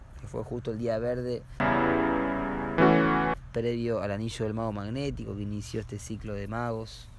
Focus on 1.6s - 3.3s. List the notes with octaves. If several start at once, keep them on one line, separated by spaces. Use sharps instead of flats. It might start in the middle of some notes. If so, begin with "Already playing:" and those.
Already playing: E2 C#3 G3 B3 E4
E3 A3 C#4 F#4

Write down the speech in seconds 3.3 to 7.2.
previo al anillo del mago magnético que inició este ciclo de magos.